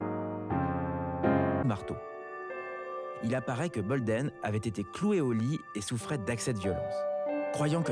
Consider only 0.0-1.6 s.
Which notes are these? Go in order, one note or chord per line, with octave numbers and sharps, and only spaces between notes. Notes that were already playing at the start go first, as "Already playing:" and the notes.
Already playing: G#2 F#3 A#3 D#4 G#4
F2 C#3 F3 C4
F#2 C#3 G#3 C4 F4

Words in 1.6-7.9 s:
de marteau. Il apparaît que Bolden avait été cloué au lit et souffrait d'accès de violence. Croyant que